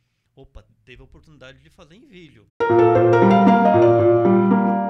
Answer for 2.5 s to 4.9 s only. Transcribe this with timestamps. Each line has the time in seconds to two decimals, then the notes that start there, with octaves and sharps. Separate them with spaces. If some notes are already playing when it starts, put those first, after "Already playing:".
2.60 A#4
2.69 A#2
2.79 A4
2.95 A#2 C5
3.13 A#4
3.22 G3
3.31 F5
3.47 A#3 F5
3.65 D#5
3.74 A#2
3.82 D5
3.99 A#2
4.25 G3
4.51 A#3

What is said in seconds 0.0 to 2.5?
Opa, teve a oportunidade de fazer em vídeo.